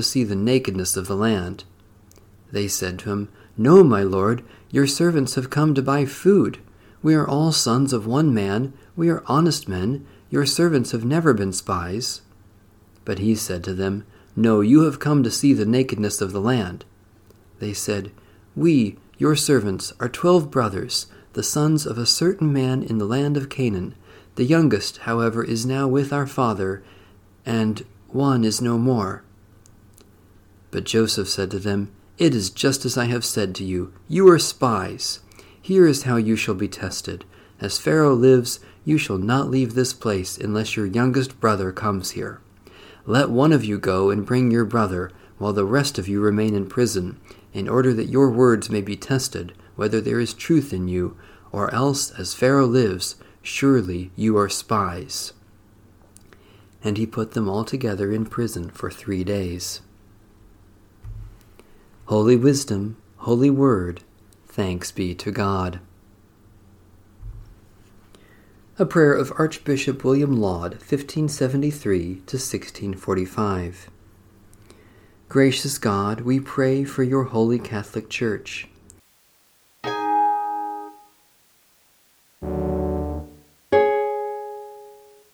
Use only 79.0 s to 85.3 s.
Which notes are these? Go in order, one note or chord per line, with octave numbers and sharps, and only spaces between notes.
D#4 G#4 G#5
D#2 D3 F#3
G#4 C#5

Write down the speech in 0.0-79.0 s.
to see the nakedness of the land. They said to him, No, my lord, your servants have come to buy food. We are all sons of one man. We are honest men. Your servants have never been spies. But he said to them, No, you have come to see the nakedness of the land. They said, We, your servants, are twelve brothers, the sons of a certain man in the land of Canaan. The youngest, however, is now with our father, and one is no more. But Joseph said to them, It is just as I have said to you. You are spies. Here is how you shall be tested. As Pharaoh lives, you shall not leave this place unless your youngest brother comes here. Let one of you go and bring your brother, while the rest of you remain in prison, in order that your words may be tested, whether there is truth in you, or else, as Pharaoh lives, surely you are spies. And he put them all together in prison for three days. Holy Wisdom, Holy Word, thanks be to God. A prayer of Archbishop William Laud, 1573 to 1645. Gracious God, we pray for your holy Catholic Church.